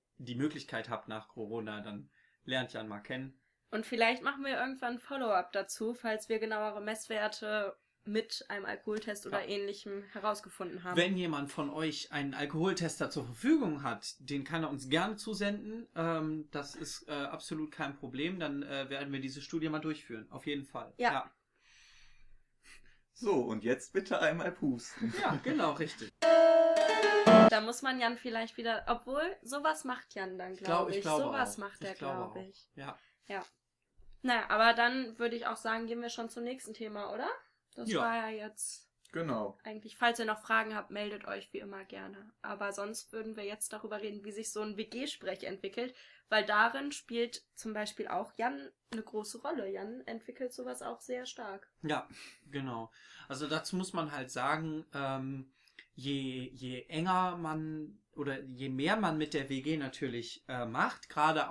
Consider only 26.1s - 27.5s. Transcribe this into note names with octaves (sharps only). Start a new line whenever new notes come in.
D#4 E4
D#4 G5
A4 A5
G#4
F#2 A3 A#3 D5 E5 A5